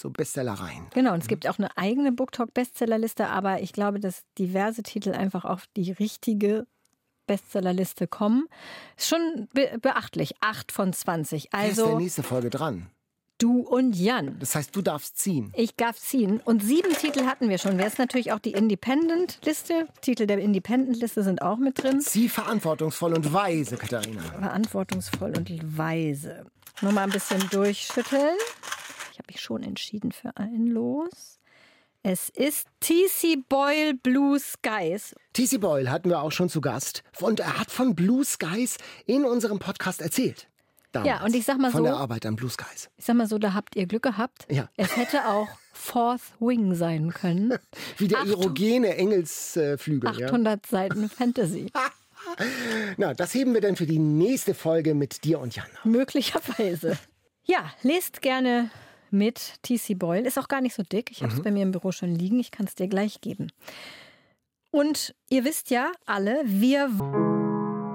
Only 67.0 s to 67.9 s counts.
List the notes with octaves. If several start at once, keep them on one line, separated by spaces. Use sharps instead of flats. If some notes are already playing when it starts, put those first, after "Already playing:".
Already playing: C#3
E3 G#3